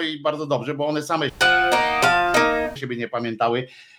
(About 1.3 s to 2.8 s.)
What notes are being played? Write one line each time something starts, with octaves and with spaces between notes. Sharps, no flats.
F3 F#5
A#3 D#4
F3 F5
A#3 D#4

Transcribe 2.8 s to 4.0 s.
siebie nie pamiętały,